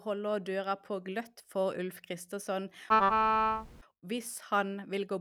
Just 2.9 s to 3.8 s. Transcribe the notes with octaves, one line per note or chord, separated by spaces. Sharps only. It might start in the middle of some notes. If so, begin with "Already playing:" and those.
A3
G3
A3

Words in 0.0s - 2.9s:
holder døra på gløtt for Ulf Kristersson